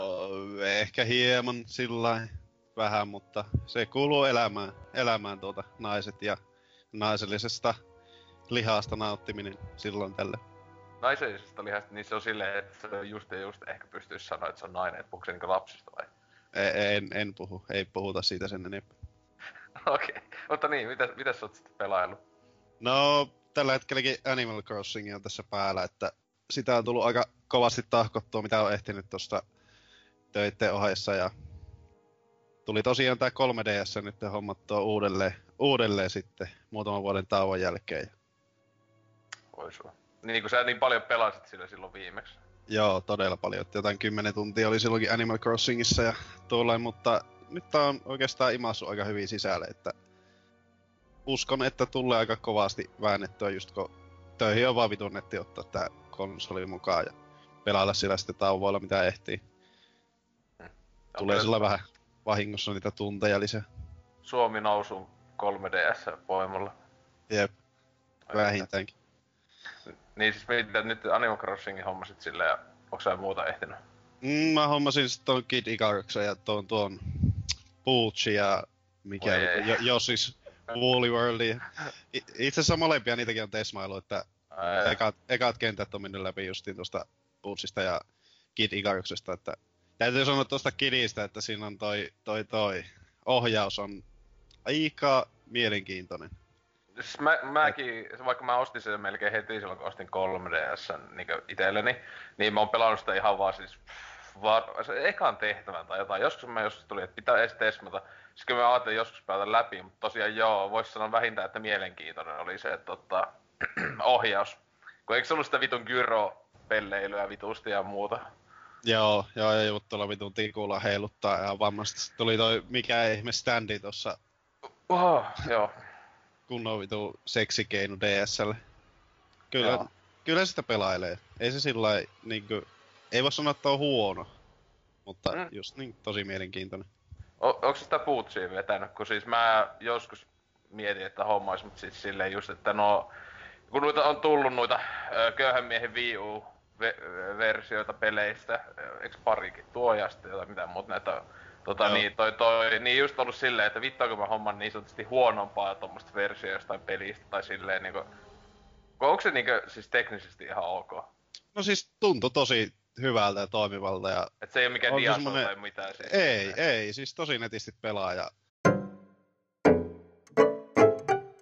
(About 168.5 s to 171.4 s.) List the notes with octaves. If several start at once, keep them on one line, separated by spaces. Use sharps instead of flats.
G2 F3 F#3 C5 F5
F2 F3 G#3 B3 D4
A3 C#4 B4 D5
G#2 C4 F4 G#4 A4 E5
G4 F#5